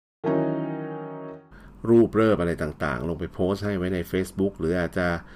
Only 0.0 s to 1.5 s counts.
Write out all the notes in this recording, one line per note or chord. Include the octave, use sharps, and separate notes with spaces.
D#3 E3 F#3 C#4 D#4